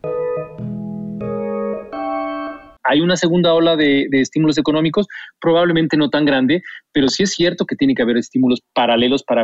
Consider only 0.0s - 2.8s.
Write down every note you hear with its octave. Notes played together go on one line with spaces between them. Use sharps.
D#3 A4 B4 D#5
B2 E3 G#3
G#3 G#4 A#4 C#5 D#5
D4 E5 G5 C#6